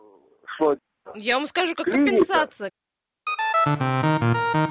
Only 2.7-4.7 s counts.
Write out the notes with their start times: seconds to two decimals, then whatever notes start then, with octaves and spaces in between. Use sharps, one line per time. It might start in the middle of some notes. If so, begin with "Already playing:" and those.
3.27 D#6
3.39 A5
3.54 E5
3.66 D3
3.80 C3
4.03 D#3
4.21 A#2
4.34 A#4
4.54 D#3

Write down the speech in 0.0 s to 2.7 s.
шло Я вам скажу, как Клиника. компенсация.